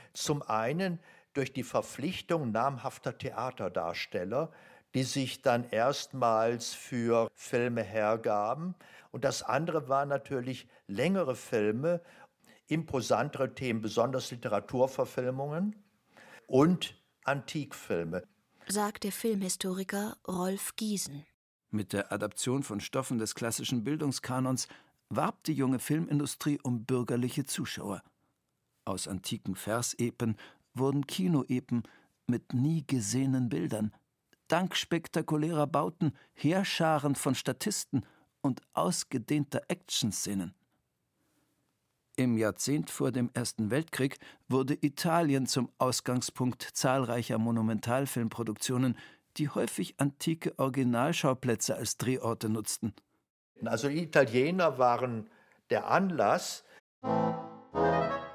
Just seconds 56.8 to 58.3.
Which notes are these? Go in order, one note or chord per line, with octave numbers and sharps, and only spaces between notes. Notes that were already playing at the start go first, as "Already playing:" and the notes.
A2 E3 A3 C4
E2 C#3 E3 G#3 D#4
C5
D#5
E5
C#5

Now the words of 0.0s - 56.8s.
Zum einen durch die Verpflichtung namhafter Theaterdarsteller, die sich dann erstmals für Filme hergaben. Und das andere waren natürlich längere Filme, imposantere Themen, besonders Literaturverfilmungen und Antikfilme, sagt der Filmhistoriker Rolf Giesen. Mit der Adaption von Stoffen des klassischen Bildungskanons warb die junge Filmindustrie um bürgerliche Zuschauer. Aus antiken Versepen wurden Kinoepen mit nie gesehenen Bildern, dank spektakulärer Bauten, Heerscharen von Statisten und ausgedehnter Actionszenen. Im Jahrzehnt vor dem Ersten Weltkrieg wurde Italien zum Ausgangspunkt zahlreicher Monumentalfilmproduktionen, die häufig antike Originalschauplätze als Drehorte nutzten. Also Italiener waren der Anlass,